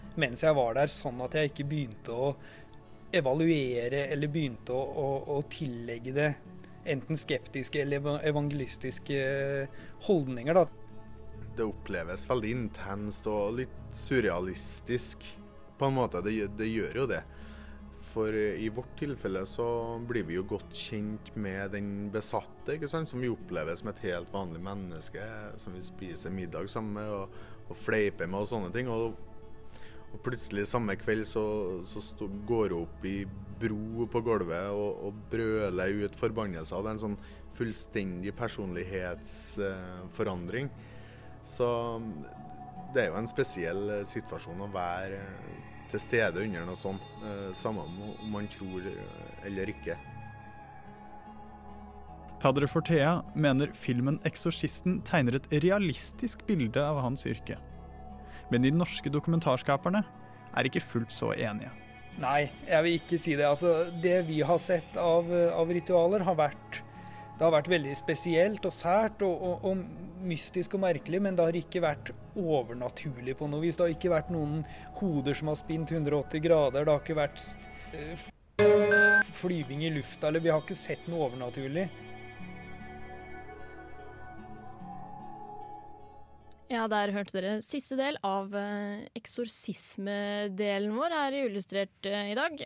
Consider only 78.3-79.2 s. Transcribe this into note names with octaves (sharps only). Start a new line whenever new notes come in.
G#3
G6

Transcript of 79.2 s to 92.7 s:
flyving i lufta, eller vi har ikke sett noe overnaturlig. Ja, der hørte dere siste del av uh, eksorsismedelen vår her Illustrert uh, i dag.